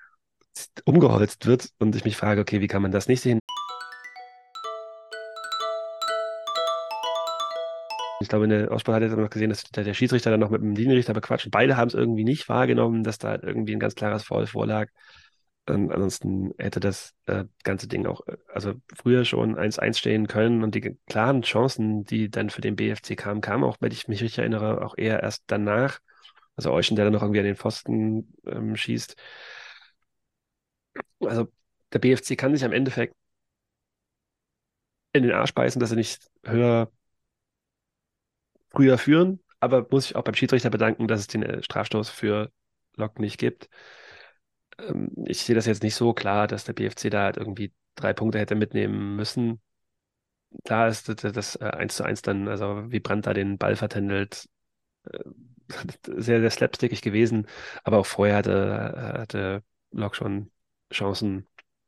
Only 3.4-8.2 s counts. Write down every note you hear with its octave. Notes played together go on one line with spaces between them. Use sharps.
B5
D6
B4 F#5 E6
F#6
A6
B6
B4 F#5
E6
A4 E5 D6
A4 E5 F#6
E6
F#6
E6
A4 E5 D6
E6
A4 E5 F#6
D6
B4 E5 E6
D6
A5
B4 E5 B5
D6
E6
D6
B4 E5
A5
B4 E5 B5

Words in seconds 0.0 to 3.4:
umgeholzt wird und ich mich frage, okay, wie kann man das nicht sehen?